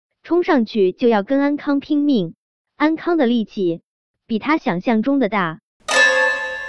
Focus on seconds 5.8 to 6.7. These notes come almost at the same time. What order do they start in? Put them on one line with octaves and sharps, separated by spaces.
D#5 A5 C5 C#5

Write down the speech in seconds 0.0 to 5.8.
冲上去就要跟安康拼命。安康的力气比他想象中的大，